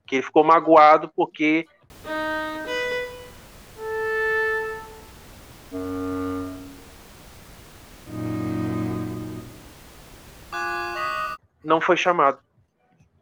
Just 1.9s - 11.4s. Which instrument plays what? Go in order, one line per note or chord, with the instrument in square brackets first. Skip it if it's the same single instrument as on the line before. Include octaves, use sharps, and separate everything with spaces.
[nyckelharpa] D#4
B4
[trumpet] A4
[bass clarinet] F#2
[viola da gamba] F#2 A#2 D#4
[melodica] F4 G#5 [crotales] D6 F#6
[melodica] D#5 [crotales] C#6 D#6 B6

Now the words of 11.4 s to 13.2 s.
não foi chamado.